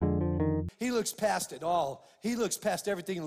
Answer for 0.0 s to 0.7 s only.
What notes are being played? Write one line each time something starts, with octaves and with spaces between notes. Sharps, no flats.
F2 D3 G#3
F3
D#3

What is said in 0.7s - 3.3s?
He looks past it all. He looks past everything and